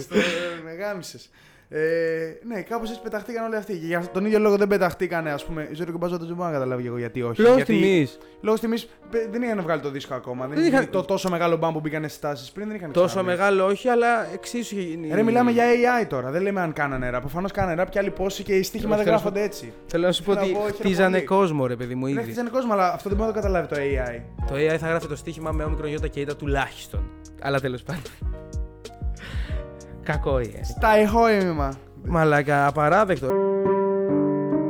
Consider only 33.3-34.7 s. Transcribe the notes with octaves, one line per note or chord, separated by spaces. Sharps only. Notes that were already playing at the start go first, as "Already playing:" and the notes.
Already playing: G3
G3
D3
D#4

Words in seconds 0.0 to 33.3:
γάμος το Μπράβο, σπίτι είδες μου. το, ε, με γάμισες. Ε, ναι, κάπω έτσι πεταχτήκαν όλοι αυτοί. Και για τον ίδιο λόγο δεν πεταχτήκανε, α πούμε. Η ζωή του Μπάζο δεν μπορώ να καταλάβει εγώ γιατί όχι. Λόγω γιατί... τιμή. Λόγω τιμή δεν είχαν βγάλει το δίσκο ακόμα. Δεν, Δεν είχαν... είχαν- το τόσο μεγάλο μπαμ που μπήκαν στι τάσει πριν δεν είχαν Τόσο ξαναβγεί. μεγάλο όχι, αλλά εξίσου είχε γίνει. Ρε, μιλάμε για AI τώρα. Δεν λέμε αν κάνανε ραπ. Προφανώ κάνανε ραπ και άλλοι πόσοι και οι στοίχημα δεν Θέλω να σου γράφονται έτσι. Θέλω να σου πω Θέλω ότι να πω, χαίρομαι χτίζανε πολύ. κόσμο, ρε παιδί μου, Δεν ήδη. χτίζανε κόσμο, αλλά αυτό δεν μπορεί να το καταλάβει το AI. Το AI θα γράφει το στοίχημα με όμικρον γιώτα και ήτα τουλάχιστον. Αλλά τέλο πάντων. Κακό AI. Στα ηχόημιμα. Μαλάκα, απαράδεκτο.